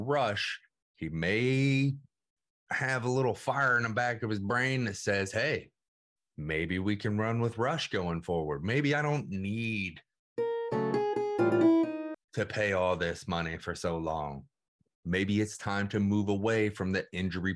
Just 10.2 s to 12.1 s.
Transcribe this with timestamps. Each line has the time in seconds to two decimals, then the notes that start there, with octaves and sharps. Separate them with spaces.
10.38 A#4
10.71 C#3 F#3 A3 A4
10.94 G#4
11.16 G#4
11.38 A2 E3 G3 F4
11.52 F4
11.61 E4
11.83 D#4